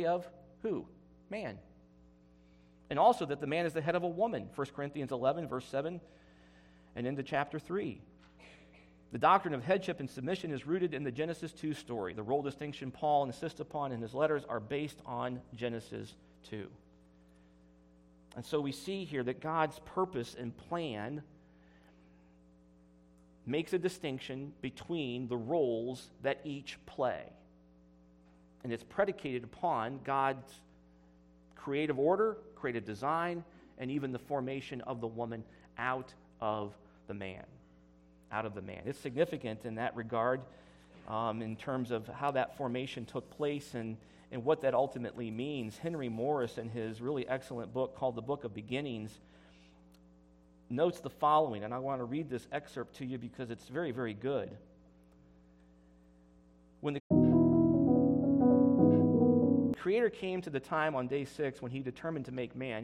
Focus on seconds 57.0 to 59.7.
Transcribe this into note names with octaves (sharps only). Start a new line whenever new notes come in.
E2 B2 D#4
E4
E4
C#4
B3
C#4
C#4
B3
C#4
G#2 E3 B3
B3
A#3
B3
C#4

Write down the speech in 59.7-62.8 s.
Creator came to the time on day six when he determined to make man,